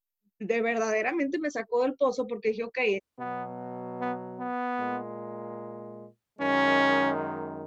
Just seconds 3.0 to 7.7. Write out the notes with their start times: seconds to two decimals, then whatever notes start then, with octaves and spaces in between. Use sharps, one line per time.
3.19 B2 F#3 B3
3.99 B3
4.38 B3
4.79 A#2 G#3
6.39 F#2 D#3 G#3 C#4